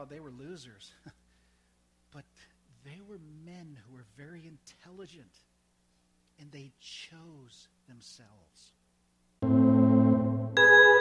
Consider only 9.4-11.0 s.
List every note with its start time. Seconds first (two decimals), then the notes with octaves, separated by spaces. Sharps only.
9.42 A2 C4
10.57 G#4 B4 G#6